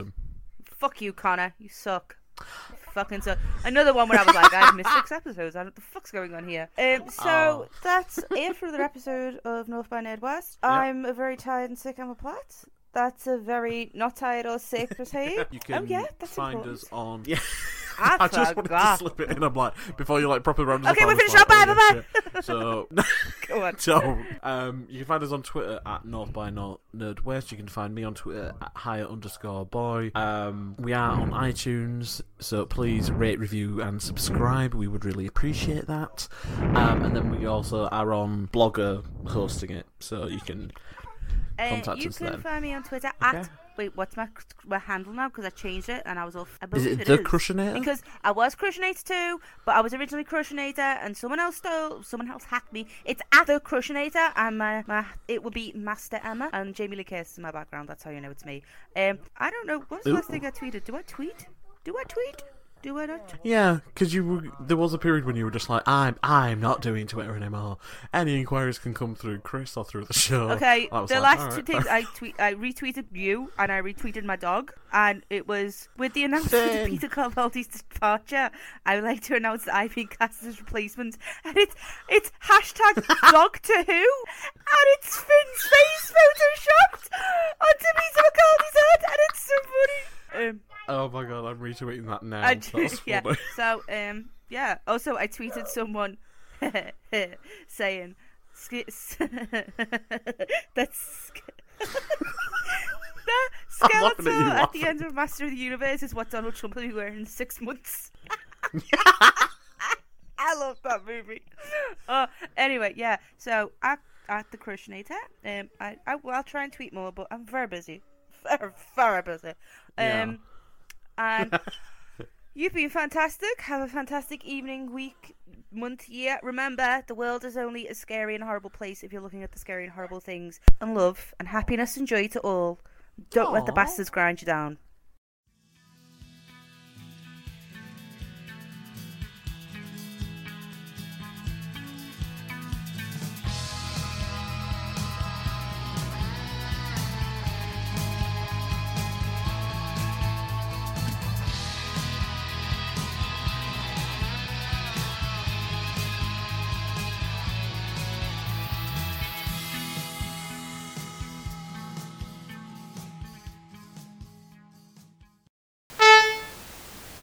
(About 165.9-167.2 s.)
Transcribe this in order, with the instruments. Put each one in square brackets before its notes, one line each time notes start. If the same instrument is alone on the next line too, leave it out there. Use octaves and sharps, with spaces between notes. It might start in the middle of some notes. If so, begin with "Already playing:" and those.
[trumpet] A4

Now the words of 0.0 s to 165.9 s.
them. Fuck you, Connor. You suck. You fucking suck. Another one where I was like, I've missed six episodes. I don't know what the fuck's going on here. Um, so Oh. that's it for the episode of North by Ned West. I'm a very tired and sick. I'm a plat. That's a very not tired or sick Protein. You can oh yeah, that's find important. us on. Yeah, I, I just wanted to slip it in. I'm like, before you like proper round us Okay, we're finished like, up. oh, Bye, yeah, shit. So, Go on. so um, you can find us on Twitter at North by North Nerd West. You can find me on Twitter at higher underscore boy. Um, we are on iTunes, so please rate, review, and subscribe. We would really appreciate that. Um, and then we also are on Blogger hosting it, so you can. Uh, Contact you us can then. find me on Twitter Okay. at wait, what's my my handle now? Because I changed it and I was off. I Is believe it the is. Crushinator? Because I was Crushinator too, but I was originally Crushinator, and someone else stole, someone else hacked me. It's at the Crushinator, and my, my it would be Master Emma and Jamie Lee Curtis in my background. That's how you know it's me. Um, I don't know. What's the last thing I tweeted? Do I tweet? Do I tweet? Do I not? Yeah, because you were, there was a period when you were just like, I'm I'm not doing Twitter anymore. Any inquiries can come through Chris or through the show. Okay, the like, last two "Alright, things I tweet, I retweeted you and I retweeted my dog, and it was with the announcement of Peter Capaldi's departure. I would like to announce that I've been cast as replacement, and it's it's hashtag dog to who, and it's Finn's face photoshopped onto Peter Oh my god, I'm retweeting that now. I yeah. So um, yeah. Also, I tweeted someone saying sk- that's. The I'm at skeleton at the end of Master of the Universe is what Donald Trump will be wearing in six months. I love that movie. Uh, anyway, yeah. So at at the Crushinator, um, I, I will try and tweet more, but I'm very busy, very very busy. Yeah. Um, and you've been fantastic. Have a fantastic evening, week, month, year. Remember, the world is only a scary and horrible place if you're looking at the scary and horrible things. And love and happiness and joy to all. Don't let the bastards grind you down.